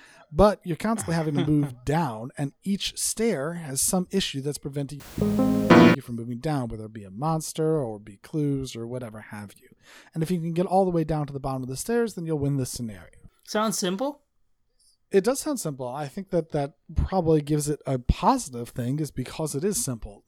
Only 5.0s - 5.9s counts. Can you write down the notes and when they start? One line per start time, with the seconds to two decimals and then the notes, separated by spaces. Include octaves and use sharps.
5.18 A1 G#3
5.39 C4
5.70 G2 A#2 E3 F3 A#3 B3 E4